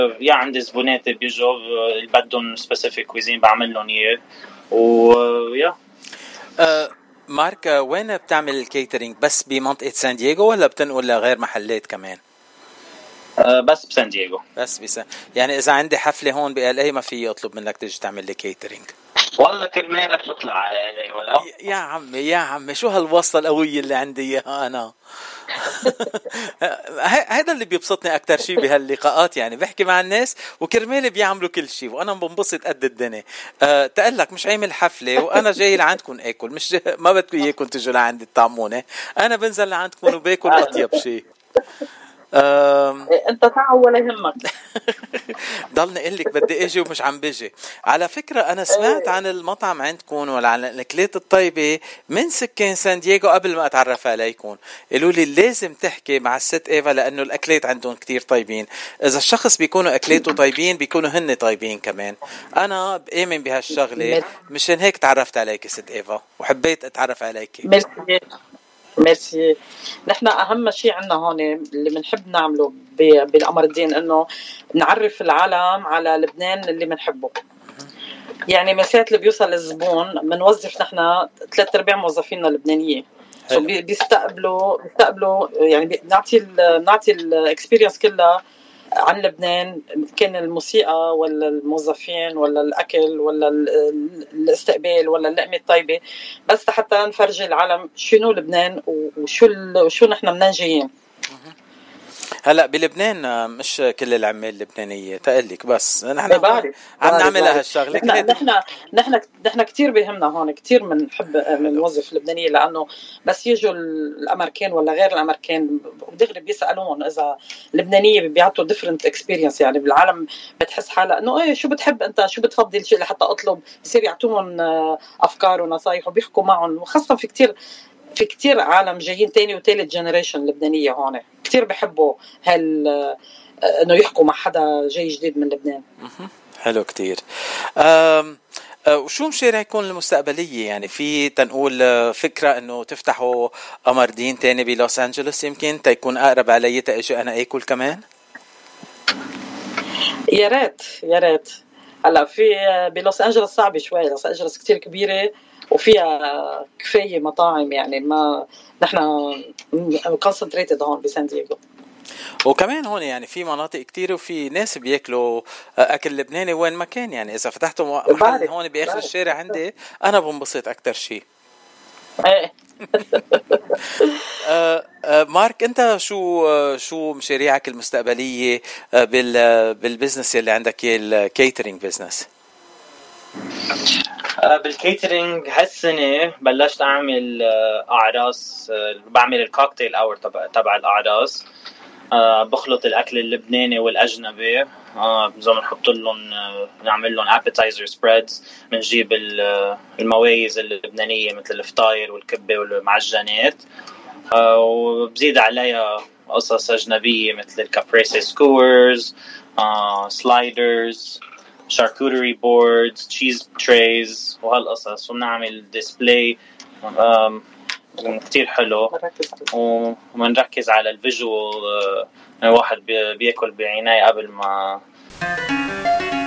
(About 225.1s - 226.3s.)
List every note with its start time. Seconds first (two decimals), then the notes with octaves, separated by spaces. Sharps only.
225.21 F3
225.37 B4
225.49 C#4
225.68 G3
225.85 F5
226.00 F#4
226.12 C#4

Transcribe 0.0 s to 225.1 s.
يا عندي زبونات بيجوا اللي بدهم specific cuisine بعمل لهم اياه ويا أه مارك وين بتعمل ال catering بس بمنطقة سان دييغو ولا بتنقل لغير محلات كمان؟ أه بس بسان دييغو. بس بسان. يعني إذا عندي حفلة هون بال LA ما في اطلب منك تيجي تعمل لي catering والله كرمالك تطلع ولا؟ يا عمي يا عمي شو هالوصلة القوية اللي عندي إياها أنا؟ هذا اللي بيبسطني أكثر شيء بهاللقاءات يعني. بحكي مع الناس وكرمالي بيعملوا كل شيء وأنا بنبسط قد الدنيا. أه تقلك مش عامل حفلة وأنا جاي لعندكم آكل مش ما بدكم إياكم تجوا لعندي تطعموني أنا بنزل لعندكم وباكل أطيب شيء أم... انت تعا ولا يهمك. ضلني أقول لك بدي أجي ومش عم بيجي على فكرة أنا سمعت عن المطعم عندكم ولا عن الأكلات الطيبة من سكان سان دييغو قبل ما أتعرف عليكم. قالوا لي لازم تحكي مع الست إيفا لأنه الأكلات عندهم كتير طيبين. إذا الشخص بيكونوا أكلاته طيبين بيكونوا هن طيبين كمان. أنا بآمن بهالشغلة. مشان هيك تعرفت عليك ست إيفا وحبيت أتعرف عليك. ميرسي. نحن أهم شيء عندنا هون اللي بنحب نعمله بالقمر الدين إنه نعرف العالم على لبنان اللي بنحبه. يعني من ساعه اللي بيوصل الزبون بنوظف نحن ثلاث أرباع موظفينا لبنانيه so بيستقبلوا بيستقبلوا يعني بنعطي بنعطي ال experience كلها عن لبنان كان الموسيقى ولا الموظفين ولا الأكل ولا الاستقبال ولا اللقمه الطيبة. بس حتى نفرجي العالم شنو لبنان وشو وشو نحن منين جايين هلا بلبنان مش كل العمال اللبنانية. تقلك بس نحن عم نعملها هالشغلة. نحن نحن نحن نحن كثير بيهمنا هون كثير بنحب بنوظف اللبنانيه لأنه بس يجوا الأمريكان ولا غير الأمريكان دغري بيسالون إذا لبنانية بيعطوا different experience يعني بالعالم بتحس حالها إنه إيه شو بتحب أنت؟ شو بتفضل شيء لحتى أطلب؟ بصير يعطوهم أفكار ونصايح وبيحكوا معهم. وخاصة في كثير في كتير عالم جايين تاني وتالت generation لبنانية هون. كتير بحبوا هال إنه يحكوا مع حدا جاي جديد من لبنان. حلو كتير. أم آه، وشو مشاريعكم المستقبلية؟ يعني في تنقول آه، فكرة إنه تفتحوا قمر دين تاني بلوس أنجلوس يمكن تيكون أقرب علي تأجي أنا أكل كمان؟ يا ريت يا ريت. هلا في بلوس أنجلوس صعبة شوي. لوس أنجلوس كثير كبيرة. وفيها كفاية مطاعم يعني ما نحن concentrated هون بسان دييغو. وكمان هون يعني في مناطق كتير وفي ناس بياكلوا أكل لبناني وين ما كان يعني. إذا فتحتوا محل هون بآخر الشارع عندي أنا بنبسط أكثر شيء إيه. آه، آه، مارك أنت شو آه، شو مشاريعك المستقبلية بال بال business اللي عندك اياه ال catering business بال catering هالسنة بلشت أعمل أعراس بعمل ال cocktail hour تبع تبع الأعراس. بخلط الأكل اللبناني والأجنبي. اذا بنحط لهم نعمل لهم appetizer spreads بنجيب النواشف اللبنانية مثل الفطاير والكبة والمعجنات. وبزيد عليها قصص أجنبية مثل ال caprese skewers sliders charcuterie boards cheese trays وهالقصص وبنعمل display كتير حلو. وبنركز على ال visual الواحد بياكل بعينه قبل ما